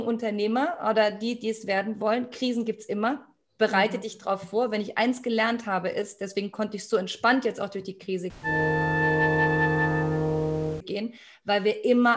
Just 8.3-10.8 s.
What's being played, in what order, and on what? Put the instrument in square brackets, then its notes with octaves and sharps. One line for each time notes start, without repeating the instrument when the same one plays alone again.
[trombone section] F2 D#3 [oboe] A5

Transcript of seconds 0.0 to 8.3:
Unternehmer oder die, die es werden wollen, Krisen gibt es immer, bereite mhm. dich darauf vor. Wenn ich eins gelernt habe, ist, deswegen konnte ich so entspannt jetzt auch durch die Krise